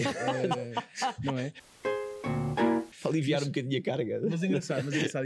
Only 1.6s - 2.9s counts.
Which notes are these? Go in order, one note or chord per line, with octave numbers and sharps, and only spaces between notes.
G#4 C5
D2 A#2 C4 C#5
A#3 E4 F#4 A#4 D5 G#5